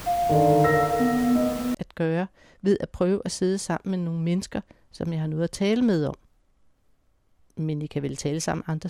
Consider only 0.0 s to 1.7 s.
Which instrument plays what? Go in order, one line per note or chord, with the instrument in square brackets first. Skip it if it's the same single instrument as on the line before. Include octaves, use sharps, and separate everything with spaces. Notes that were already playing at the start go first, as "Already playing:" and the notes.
[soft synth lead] F5
[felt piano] D3 D#3
A#4 E6 A#6
[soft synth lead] B3
[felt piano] B3 [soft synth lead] D#5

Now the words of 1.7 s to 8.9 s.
at gøre ved at prøve at sidde sammen med nogle mennesker, som jeg har noget at tale med om. Men I kan vel tale sammen andre